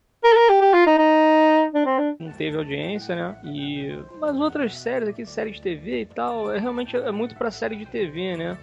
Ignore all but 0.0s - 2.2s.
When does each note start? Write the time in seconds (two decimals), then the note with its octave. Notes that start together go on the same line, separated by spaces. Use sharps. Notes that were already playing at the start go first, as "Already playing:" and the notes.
0.24 A#4
0.33 A4
0.37 A#4
0.49 G4
0.61 G4
0.74 F4
0.87 D#4
0.98 D#4
1.74 D4
1.86 C4
1.98 D4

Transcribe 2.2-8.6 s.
não teve audiência, né? E mas outras séries aqui, série de TV e tal, é realmente é muito para série de TV, né?